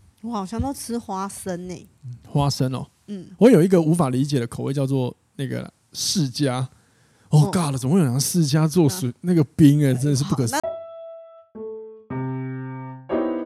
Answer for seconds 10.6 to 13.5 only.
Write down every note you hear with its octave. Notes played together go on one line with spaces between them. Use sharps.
E5
A3
C3
B3 D#4 E4 G4 C5 C#5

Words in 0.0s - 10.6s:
我好像都吃花生呢。花生哦，嗯，我有一个无法理解的口味，叫做那个释迦。哦，God 了，怎么会有人世家做水那个冰哎，真的是不可思议。